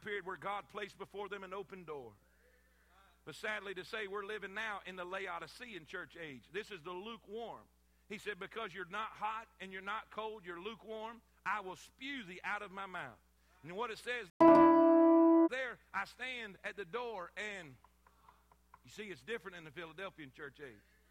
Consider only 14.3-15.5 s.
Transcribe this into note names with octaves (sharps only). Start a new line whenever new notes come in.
E4
D4
E4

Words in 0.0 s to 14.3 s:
period where God placed before them an open door. But sadly to say, we're living now in the Laodicean church age. This is the lukewarm. He said, Because you're not hot and you're not cold, you're lukewarm, I will spew thee out of my mouth. And what it says